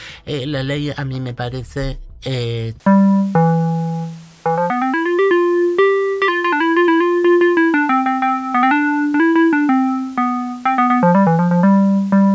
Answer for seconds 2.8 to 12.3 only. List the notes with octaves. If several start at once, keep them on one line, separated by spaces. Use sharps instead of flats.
G3
E3
E3
F3
B3
C4
E4
F4
G4
F4
G4
G4
F4
F4
D4
E4
F4
E4
F4
F4
F4
E4
D4
C4
C4
C4
B3
C4
D4
D4
E4
E4
D4
C4
B3
C4
B3
B3
F3
G3
E3
F3
F3
G3
G3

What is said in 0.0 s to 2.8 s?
la ley a mí me parece eh,